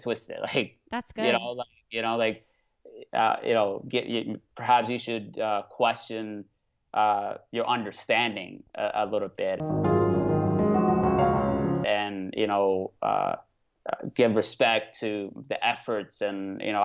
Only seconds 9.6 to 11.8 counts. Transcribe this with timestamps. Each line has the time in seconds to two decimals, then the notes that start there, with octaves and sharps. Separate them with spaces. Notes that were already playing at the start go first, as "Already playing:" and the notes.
Already playing: D#3
9.70 G#1
9.83 F#2 F4 G#4
9.99 F#2
10.14 G#1
10.29 D#3
10.44 F#2
10.59 G#3
10.74 F3 F#4
10.88 C#2 F#4
11.03 C#2 F#4
11.18 C#2 C#5 F5
11.33 C#2
11.48 C#3
11.64 F3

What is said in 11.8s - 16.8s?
and you know, uh, give respect to the efforts and you know